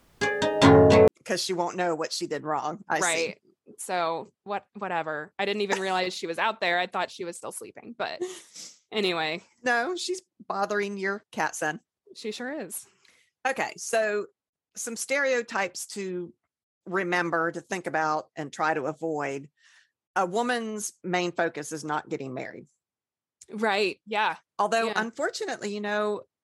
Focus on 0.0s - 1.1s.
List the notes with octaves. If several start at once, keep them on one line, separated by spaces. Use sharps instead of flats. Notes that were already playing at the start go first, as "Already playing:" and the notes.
G#4 D5
D#4
F#2 A2 D#3 D#4 F4
F#3 A3 B3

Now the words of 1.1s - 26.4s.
Because she won't know what she did wrong. I see. right. So what whatever. I didn't even realize she was out there. I thought she was still sleeping. But anyway, No, she's bothering your cat son. she sure is. Okay, so some stereotypes to remember, to think about, and try to avoid. A woman's main focus is not getting married. Right. Yeah. Although, Yeah. unfortunately, you know,